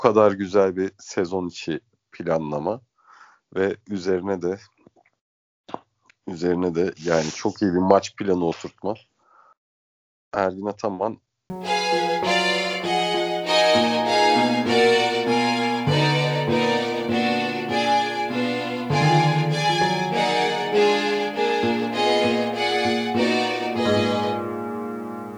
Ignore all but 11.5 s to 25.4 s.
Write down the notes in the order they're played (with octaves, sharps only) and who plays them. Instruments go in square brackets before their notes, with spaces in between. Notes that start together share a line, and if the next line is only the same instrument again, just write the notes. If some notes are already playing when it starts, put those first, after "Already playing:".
Already playing: [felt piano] F#3
[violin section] G#4 B4 F5 G#5
[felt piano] F3
[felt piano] F#3 [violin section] F4 B4 D5 F5
[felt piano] F3 [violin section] G#4 D#5 F#5
[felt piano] F3
[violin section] D#4 F#4 A#4 D#5 G#5
[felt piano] A#2
[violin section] D#4 G#4 B4 F5 G#5
[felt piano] B2
[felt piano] A#2 [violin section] F#4 A#4 D5 F#5
[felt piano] B2 [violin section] F4 A#4 D5 F5 G#5
[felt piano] D3 [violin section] D#4 F#4 B4 D5
[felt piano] A#2 [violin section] B3 D#4 A#4 D5
[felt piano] A#2 [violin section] B3 D4 F#4
[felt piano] A#2 [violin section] D4 G#4 D5 G#5
[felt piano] B2 [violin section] B3 D4 F4
[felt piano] D3 [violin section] F4 G#4 D5 G#5
[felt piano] D#3
F3
[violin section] G#4 D5 G#5
[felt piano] F3
F#3
[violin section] A#3 D#4 G#4 D5 F#5
[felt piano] G#3 [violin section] D4 F4 G#4 D5
[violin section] A#3 D4 G#4
[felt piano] A#2
[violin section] B3 F4 G#4 D#5
[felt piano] A#2
[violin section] G#4 D5 F#5
[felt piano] A#2
[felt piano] A#2 [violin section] B3 D#4 F#4 D5
[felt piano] A#2 [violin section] G#4 B4 D#5
[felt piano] G#2
A#2